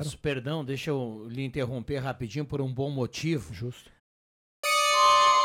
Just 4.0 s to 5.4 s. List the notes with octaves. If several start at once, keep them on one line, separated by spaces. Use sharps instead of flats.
D5 D#6 C#7
C6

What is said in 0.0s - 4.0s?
Márcio? Perdão, deixa eu lhe interromper rapidinho por um bom motivo. Justo.